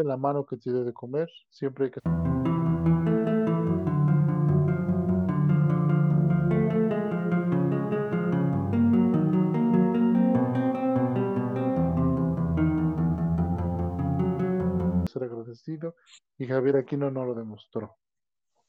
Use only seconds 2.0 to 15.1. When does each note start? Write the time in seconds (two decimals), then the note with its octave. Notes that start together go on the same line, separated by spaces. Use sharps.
2.06 E2
2.25 C3
2.45 E3
2.66 E2
2.86 E3
3.06 A3
3.27 A3
3.47 E3
3.67 F#2
3.87 D3
4.08 F3
4.28 D3
4.48 F#2
4.68 F3
4.89 F#2
5.09 F#2
5.29 D3
5.49 F3
5.70 D3
5.89 F3
6.10 D2
6.30 F3
6.51 A3
6.70 A3
6.91 G#3
7.11 F3
7.32 F3
7.52 C#3
7.72 G#3
7.92 G#3
8.13 F3
8.32 C#3
8.53 G2
8.73 A#3
8.93 F#3
9.14 D#3
9.33 F#3
9.54 A#3
9.74 F#3
9.94 A#3
10.15 C4
10.35 B2
10.55 C4
10.75 C4
10.96 B2
11.16 G3
11.36 B2
11.56 C4
11.76 E2
11.97 C3
12.17 E2
12.37 E2
12.57 D#3
12.78 E2
12.98 E2
13.18 E2
13.38 F2
13.58 F2
13.79 F2
13.99 C#3
14.19 F#3
14.39 F#3
14.60 F2
14.80 F2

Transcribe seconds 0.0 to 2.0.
la mano que te dio de comer. Siempre hay que